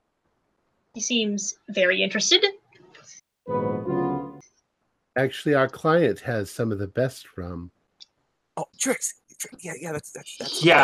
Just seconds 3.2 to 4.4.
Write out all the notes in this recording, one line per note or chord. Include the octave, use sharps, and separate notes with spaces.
A#1 G#2 D#3 F#3 B3 B4
D2 C#3 F#3 B3 F4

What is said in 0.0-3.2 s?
He seems very interested.